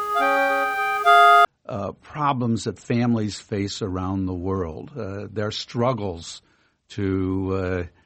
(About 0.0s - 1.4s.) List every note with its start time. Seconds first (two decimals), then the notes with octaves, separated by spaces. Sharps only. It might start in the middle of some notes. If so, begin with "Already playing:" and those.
Already playing: G#4
0.16 F5
0.20 C#4 G5
0.50 G#4
0.77 G#4
1.05 G#4 F5